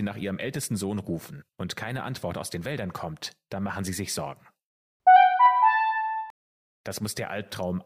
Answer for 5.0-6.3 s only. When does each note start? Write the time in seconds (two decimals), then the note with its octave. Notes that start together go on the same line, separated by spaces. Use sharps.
5.07 F#5
5.16 G5
5.39 B5
5.62 A5